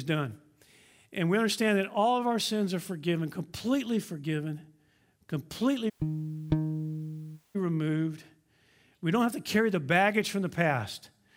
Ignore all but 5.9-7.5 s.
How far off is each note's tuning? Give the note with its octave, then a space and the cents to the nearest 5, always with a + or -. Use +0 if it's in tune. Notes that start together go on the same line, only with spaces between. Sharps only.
D#3 -5
D#3 +0